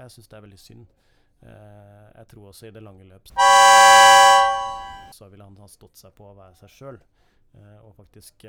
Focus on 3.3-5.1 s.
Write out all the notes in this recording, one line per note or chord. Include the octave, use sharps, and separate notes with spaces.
C#5 G5 B5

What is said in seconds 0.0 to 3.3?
Jeg syns det er veldig synd. Uh, jeg tror også i det lange løp